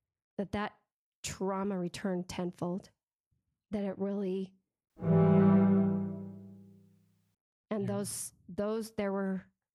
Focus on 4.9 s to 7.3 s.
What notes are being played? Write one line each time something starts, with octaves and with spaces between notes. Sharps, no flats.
G#2 E3 G3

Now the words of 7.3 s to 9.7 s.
and Yeah. those, those, there were